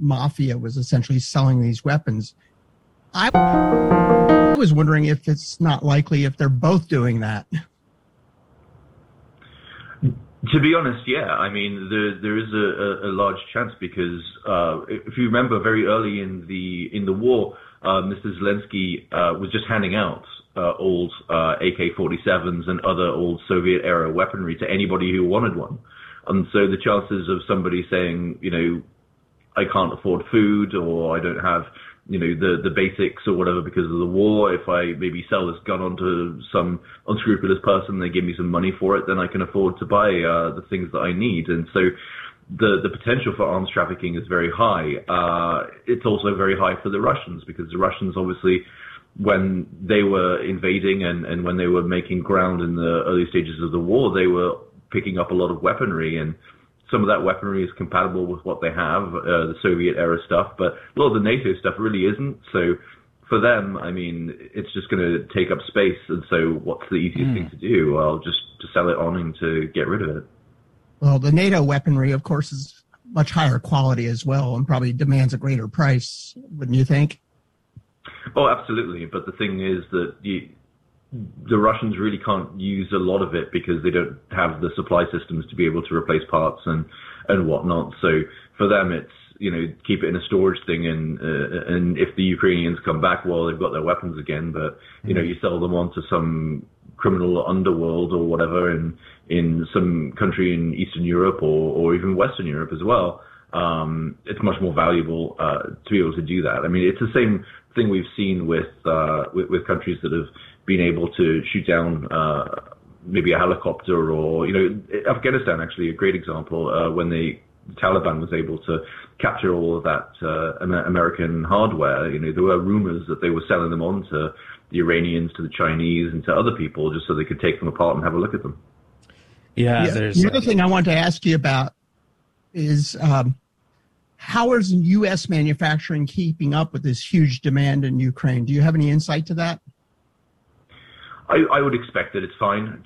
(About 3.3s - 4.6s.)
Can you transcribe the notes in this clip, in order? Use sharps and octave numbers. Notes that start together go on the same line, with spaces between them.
F3 F#5
D#4
A#3
F3
A#3
D#4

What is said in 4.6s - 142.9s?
was wondering if it's not likely if they're both doing that. To be honest, yeah. I mean, there there is a, a, a large chance because uh, if you remember, very early in the in the war, uh, Mr. Zelensky uh, was just handing out uh, old uh, AK-47s and other old Soviet era weaponry to anybody who wanted one. And so the chances of somebody saying, you know, I can't afford food or I don't have, you know, the, the basics or whatever because of the war, if I maybe sell this gun onto some unscrupulous person, they give me some money for it, then I can afford to buy uh, the things that I need. And so the, the potential for arms trafficking is very high. Uh, it's also very high for the Russians because the Russians obviously when they were invading and, and when they were making ground in the early stages of the war, they were picking up a lot of weaponry and some of that weaponry is compatible with what they have, uh, the Soviet era stuff, but a lot of the NATO stuff really isn't. So for them, I mean, it's just going to take up space. And so what's the easiest mm. thing to do? Well, just to sell it on and to get rid of it. Well, the NATO weaponry, of course, is much higher quality as well and probably demands a greater price, wouldn't you think? Oh, absolutely. But the thing is that you, the Russians really can't use a lot of it because they don't have the supply systems to be able to replace parts and and whatnot. So for them, it's you know keep it in a storage thing, and uh, and if the Ukrainians come back, well, they've got their weapons again. But you know, you sell them on to some criminal underworld or whatever in in some country in Eastern Europe or or even Western Europe as well. Um, it's much more valuable uh, to be able to do that. I mean, it's the same thing we've seen with uh, with, with countries that have been able to shoot down uh, maybe a helicopter or you know Afghanistan actually a great example uh, when the Taliban was able to capture all of that uh, American hardware. You know there were rumors that they were selling them on to the Iranians, to the Chinese, and to other people just so they could take them apart and have a look at them. Yeah, yeah the other thing I wanted to ask you about is um, how is U.S. manufacturing keeping up with this huge demand in Ukraine? Do you have any insight to that? I, would expect that it's fine,